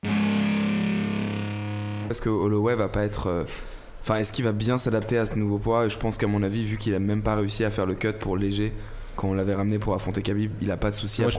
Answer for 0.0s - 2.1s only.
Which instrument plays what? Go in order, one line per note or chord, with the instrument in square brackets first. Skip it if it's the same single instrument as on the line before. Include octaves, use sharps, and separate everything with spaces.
[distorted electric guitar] G#2 C#4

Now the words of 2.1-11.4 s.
Est-ce que Holloway va pas être. Euh, Enfin, est-ce qu'il va bien s'adapter à ce nouveau poids? Je pense qu'à mon avis, vu qu'il a même pas réussi à faire le cut pour léger, quand on l'avait ramené pour affronter Khabib, il a pas de souci Moi, à je